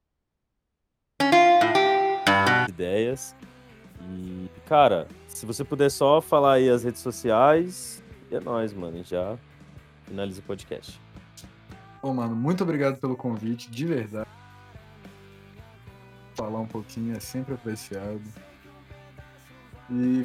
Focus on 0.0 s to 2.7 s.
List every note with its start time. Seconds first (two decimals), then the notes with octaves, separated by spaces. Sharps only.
1.20 C#4
1.32 F4
1.61 A2
1.75 G4
2.27 G2
2.46 B2